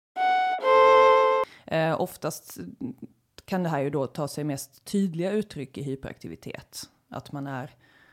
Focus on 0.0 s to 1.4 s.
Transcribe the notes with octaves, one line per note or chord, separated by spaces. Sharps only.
F#5
A4 C5